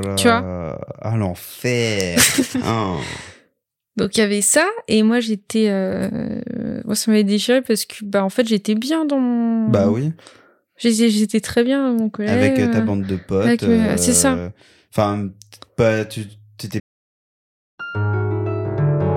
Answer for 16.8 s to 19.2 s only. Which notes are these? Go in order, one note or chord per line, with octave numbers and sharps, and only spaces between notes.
F6
G#2
F#4
E4
E5
C2
D3
F#2